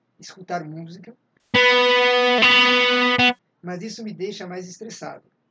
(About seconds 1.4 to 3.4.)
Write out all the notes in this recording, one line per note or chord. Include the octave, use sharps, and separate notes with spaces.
B3
A3
B3
B3